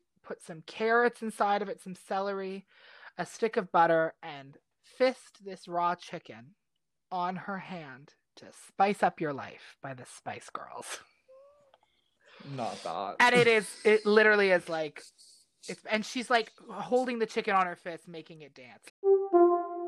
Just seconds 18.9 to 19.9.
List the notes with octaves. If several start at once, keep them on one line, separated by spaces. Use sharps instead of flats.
G4
F4